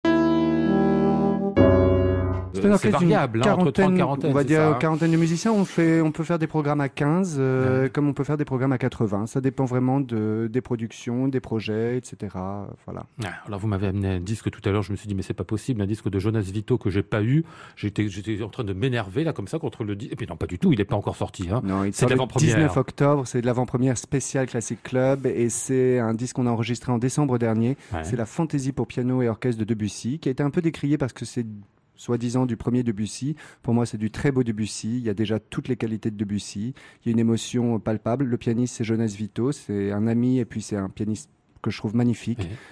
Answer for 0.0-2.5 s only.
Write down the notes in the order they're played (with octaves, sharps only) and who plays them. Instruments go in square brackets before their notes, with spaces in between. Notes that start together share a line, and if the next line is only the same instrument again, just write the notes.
[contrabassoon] D#2 [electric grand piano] E4
[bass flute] G3
[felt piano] C2 F#2 [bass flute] F#4 [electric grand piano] C#5